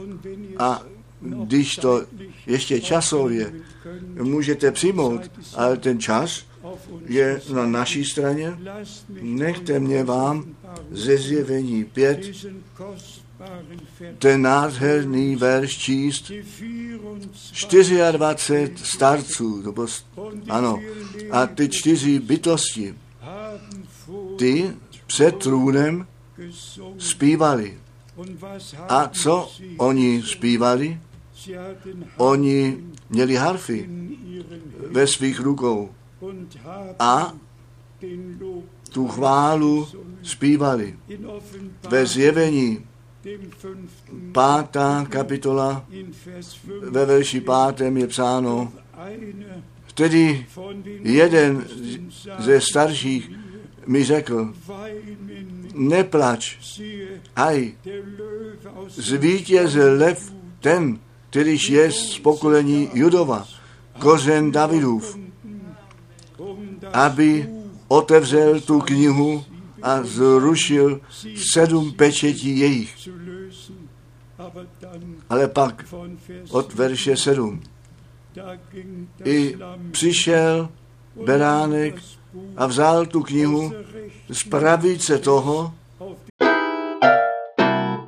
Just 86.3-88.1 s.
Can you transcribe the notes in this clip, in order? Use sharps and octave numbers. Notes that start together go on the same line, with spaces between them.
D#4 E4 G4 G#4 B4
A#4 D5 E5 F5 G5
C3 G3 A#3 E4 F#4 A4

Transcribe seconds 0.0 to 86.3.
A když to ještě časově můžete přijmout, ale ten čas je na naší straně, nechte mě vám ze zjevení pět ten nádherný verš číst 24 starců, nebo, ano, a ty čtyři bytosti ty před trůnem zpívali. A co oni zpívali? Oni měli harfy ve svých rukou a tu chválu zpívali. Ve zjevení pátá kapitola in Vers 5, ve verši pátém je psáno, tedy jeden ze starších mi řekl, neplač, aj, zvítězil lev ten, kterýž je z pokolení Judova, kořen Davidův, aby otevřel tu knihu a zrušil sedm pečetí jejich. Ale pak od verše 7. da ging das I přišel beránek a vzal tu knihu z pravice toho,